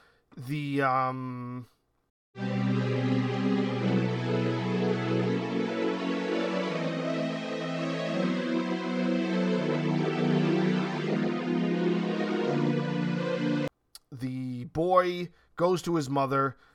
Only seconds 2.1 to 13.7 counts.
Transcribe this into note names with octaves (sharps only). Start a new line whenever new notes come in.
B2 G3 C4 G4
G#4
G4
B2 F#3 B3 E4 A4
G#4
F#3 A#3 C#4 E4 A4
B4
C#5
D5
E3 A3 C4 D#5
E5
C#5
F#3 B3 E4 C5
A4
D#3 F#3 B3 E4
G4
F4
F3 G#3 B3 D#4 F4
F#4
A#4
D3 F3 A#3 D4 B4
C5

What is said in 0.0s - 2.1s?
the um